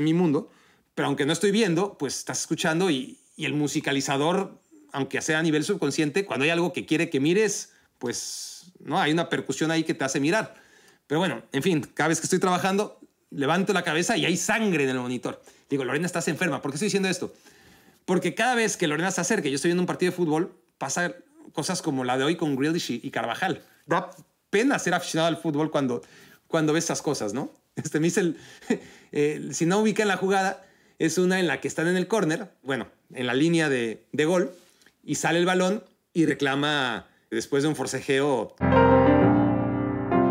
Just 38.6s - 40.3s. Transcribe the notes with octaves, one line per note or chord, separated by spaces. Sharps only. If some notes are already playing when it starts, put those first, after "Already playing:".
Already playing: F1 F2 C3 G3
C5
A#4
C4
D4
A#1 A#2 G3
C3 G3 F4